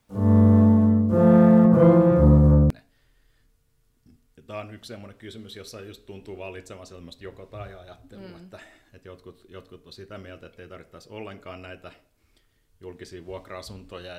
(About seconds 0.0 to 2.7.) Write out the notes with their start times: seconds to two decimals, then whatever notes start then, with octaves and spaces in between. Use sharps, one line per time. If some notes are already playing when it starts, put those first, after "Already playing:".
0.13 G2 A3
1.12 F3 A3
1.75 E3 F3
2.15 D2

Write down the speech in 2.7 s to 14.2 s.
ne. Tämä on yksi sellainen kysymys, jossa just tuntuu vallitsemaan sellaista joko tai ajattelua, mm. että, että jotkut, jotkut on sitä mieltä, että ei tarvittaisi ollenkaan näitä julkisia vuokra-asuntoja